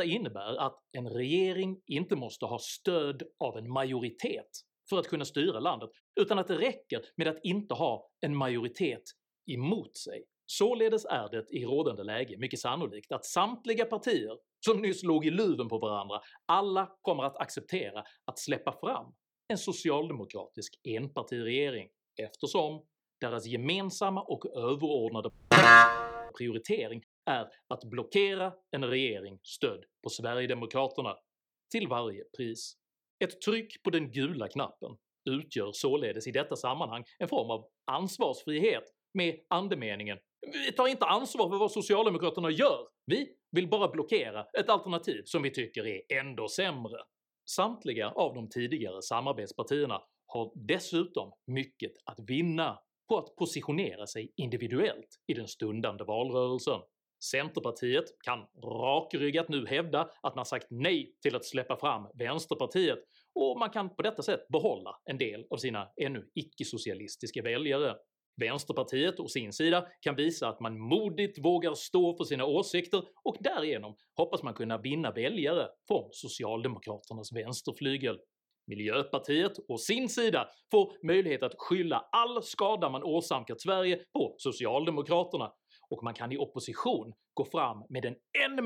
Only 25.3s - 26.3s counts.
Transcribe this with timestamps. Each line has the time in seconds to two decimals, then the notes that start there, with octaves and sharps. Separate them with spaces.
25.52 A#2
25.57 F#3
25.63 A#2